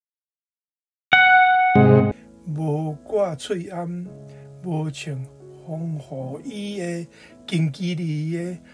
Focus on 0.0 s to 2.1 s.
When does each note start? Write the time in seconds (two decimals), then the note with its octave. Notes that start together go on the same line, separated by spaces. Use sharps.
1.13 F#5
1.75 G#2 C3 G#3